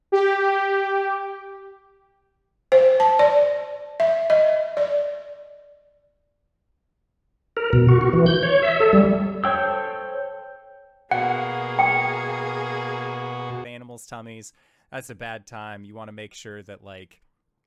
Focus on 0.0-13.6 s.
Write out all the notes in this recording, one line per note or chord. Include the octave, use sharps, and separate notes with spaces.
G4
C5
A5
D5
E5
D#5
D5
A#4
B2
F#4
F#4
E3
G6
C#5
E5
A4
G3
A4 C5 C#5 G5 E6
B2 A#3 F#4 G#4 F#5
G5